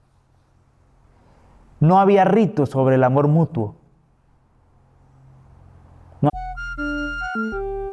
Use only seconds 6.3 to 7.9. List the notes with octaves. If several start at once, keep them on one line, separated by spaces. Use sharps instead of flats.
E1 F#5
F6
D4 F6
F#5
A3
D1 G4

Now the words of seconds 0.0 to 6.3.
No había rito sobre el amor mutuo. No